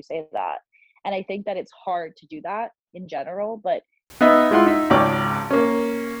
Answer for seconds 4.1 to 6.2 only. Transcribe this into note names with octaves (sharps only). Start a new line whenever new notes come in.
B3 D#4 D#5 E5
G#3 E4 F4 F#5 C6
D#4 E5
G#1 C#2 C#5 D5 G5 D6
A#3 C#4